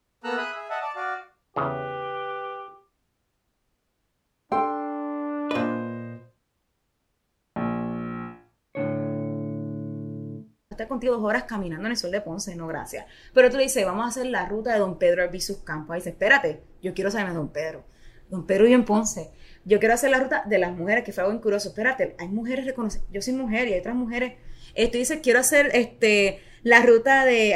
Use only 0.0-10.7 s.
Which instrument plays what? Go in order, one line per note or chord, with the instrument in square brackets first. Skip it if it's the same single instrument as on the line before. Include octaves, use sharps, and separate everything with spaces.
[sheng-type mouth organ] A#3 B3 A4 A#5 E6 F#6
G#4 E5 B5 D#6 F#6
G#4 E5
D#5 E5 F#5 A5
D5 A5
F#4 D5 F5
[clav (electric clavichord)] E2 C#3 [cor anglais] G4 [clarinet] B4
[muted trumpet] D4 [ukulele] A4 G5 [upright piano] C6
[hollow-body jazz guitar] A#2 B4 [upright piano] C5 D#5
[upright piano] A#1
[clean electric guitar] A2 D3 C#5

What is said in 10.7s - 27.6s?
estar contigo dos horas caminando en el sol de Ponce, no gracias. Pero tú le dices, vamos a hacer la ruta de Don Pedro Albizus Campos. Ahí dice, espérate, yo quiero saber más de Don Pedro. Don Pedro vive en Ponce. Yo quiero hacer la ruta de las mujeres, que fue algo curioso. Espérate, hay mujeres reconocidas. Yo soy mujer y hay otras mujeres. Eh, tú dices, quiero hacer este, la ruta de.